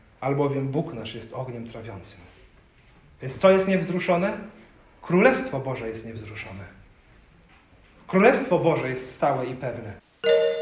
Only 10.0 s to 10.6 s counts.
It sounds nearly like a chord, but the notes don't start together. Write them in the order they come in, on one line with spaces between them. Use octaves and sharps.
A#4 D#5 C#5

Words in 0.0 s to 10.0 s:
albowiem Bóg nasz jest ogniem trawiącym. Więc co jest niewzruszone? Królestwo Boże jest niewzruszone. Królestwo Boże jest stałe i pewne.